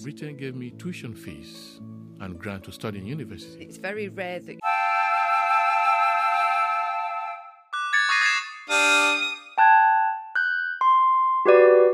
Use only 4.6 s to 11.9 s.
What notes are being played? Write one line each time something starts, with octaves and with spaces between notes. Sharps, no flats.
F5 G5 A5 E6
D6 F#6
D6 G#6 A6 C#7
C#6 D#6 F#6 A#6 C7 D#7
D#6 G#6 A6 C7 C#7 E7
D4 G4 F5 D#6
G5 A5 F#6 G#6
F#6 G6
C6
F#4 G4 B4 D5